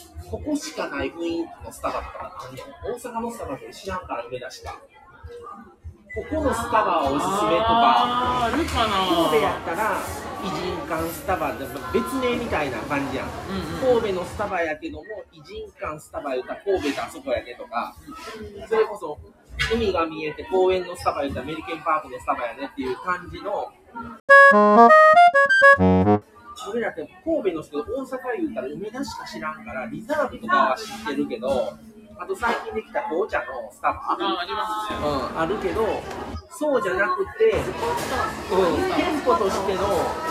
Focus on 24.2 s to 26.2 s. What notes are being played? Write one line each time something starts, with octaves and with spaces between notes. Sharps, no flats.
C#5
G#3
A#3
D#5
F5
C#5
G6
C#5
F#2
G#2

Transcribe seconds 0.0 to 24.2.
ここしかない雰囲気のスタバとかあんの大阪のスタバって知らんから梅田しか。ここのスタバはおすすめとか。あー、あるかな。神戸やったら偉人館スタバで別名みたいな感じやん。うんうん。神戸のスタバやけども偉人館スタバ言うたら神戸ってあそこやねとか。それこそ海が見えて公園のスタバ言うたらアメリケンパークのスタバやねっていう感じの